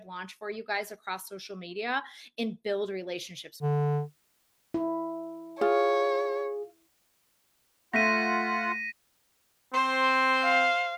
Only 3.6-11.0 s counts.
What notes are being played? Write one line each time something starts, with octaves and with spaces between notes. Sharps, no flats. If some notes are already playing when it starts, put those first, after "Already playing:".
D3
E4
F4 G#4 C#5
A3 F4 F#5 A#6 B6 D#7
C4 C5 C6
F5